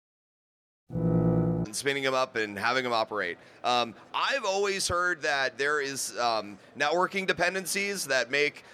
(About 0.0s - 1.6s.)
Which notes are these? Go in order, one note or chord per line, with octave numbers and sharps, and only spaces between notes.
A#1 E3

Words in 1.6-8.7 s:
and spinning them up and having them operate. Um, I've always heard that there is um, networking dependencies that make